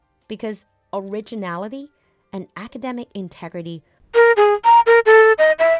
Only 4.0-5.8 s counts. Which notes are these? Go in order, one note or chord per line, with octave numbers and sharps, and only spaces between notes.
A#4
G#4
A#5
A#4
A4
D#5
E5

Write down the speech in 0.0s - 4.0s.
because originality and academic integrity